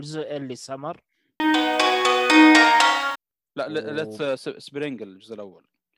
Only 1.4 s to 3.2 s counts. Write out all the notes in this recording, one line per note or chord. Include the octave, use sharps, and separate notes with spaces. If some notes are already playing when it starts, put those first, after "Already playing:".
Already playing: D#4
B3
F#4 G#5
B3
D#4
A#3 A#5
C#4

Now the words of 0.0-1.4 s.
جزء اللي سمر